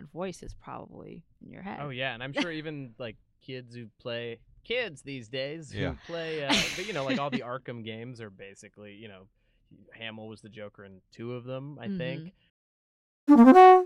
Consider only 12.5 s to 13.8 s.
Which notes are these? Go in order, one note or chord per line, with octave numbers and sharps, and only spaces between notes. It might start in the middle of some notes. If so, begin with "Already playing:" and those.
D4
A#3
C4
F#4